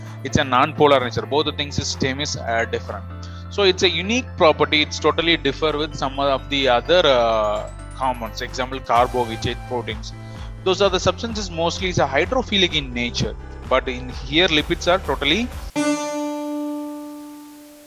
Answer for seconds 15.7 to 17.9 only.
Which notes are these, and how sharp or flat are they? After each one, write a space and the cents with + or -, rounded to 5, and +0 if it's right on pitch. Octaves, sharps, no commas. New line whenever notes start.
D4 +10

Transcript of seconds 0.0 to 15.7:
it's a non-polar nature. Both the things same is uh, different. So it's a unique property. It's totally differ with some of the other uh, compounds. Example carbohydrate proteins. Those are the substances mostly is a hydrophilic in nature. But in here lipids are totally